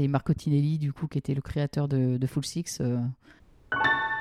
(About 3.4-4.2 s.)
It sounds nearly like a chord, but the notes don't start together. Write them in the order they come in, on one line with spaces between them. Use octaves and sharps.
F#6 C#6 A5 A6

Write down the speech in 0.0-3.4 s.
Et Marco Tinelli, du coup, qui était le créateur de, Full Six, euh,